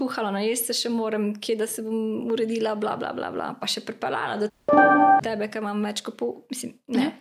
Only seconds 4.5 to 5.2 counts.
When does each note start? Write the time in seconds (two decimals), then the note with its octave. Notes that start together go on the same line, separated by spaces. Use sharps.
4.69 D5
4.73 D4
4.77 G5